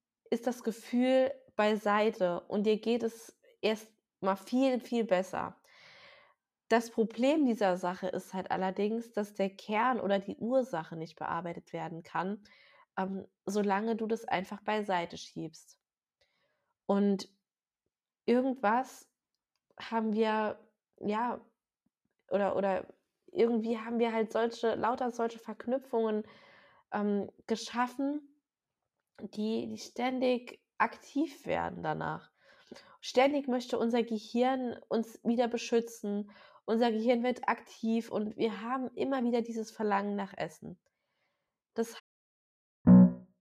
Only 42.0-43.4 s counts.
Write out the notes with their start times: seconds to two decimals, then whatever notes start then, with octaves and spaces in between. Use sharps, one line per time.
42.87 F#3 B3